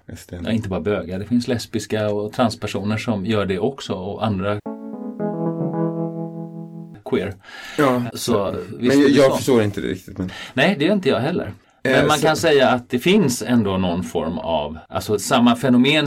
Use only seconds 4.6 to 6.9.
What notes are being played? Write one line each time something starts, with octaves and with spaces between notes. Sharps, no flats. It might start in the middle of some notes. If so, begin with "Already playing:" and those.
A3 C#4
G#3 B3
E3 G#3
E3
E3
D3 F#3
E3 G#3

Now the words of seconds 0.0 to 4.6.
SD. Ja, inte bara bögar, det finns lesbiska och transpersoner som gör det också och andra